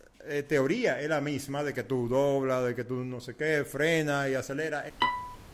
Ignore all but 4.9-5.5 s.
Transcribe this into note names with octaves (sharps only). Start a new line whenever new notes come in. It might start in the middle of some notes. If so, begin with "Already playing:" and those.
B5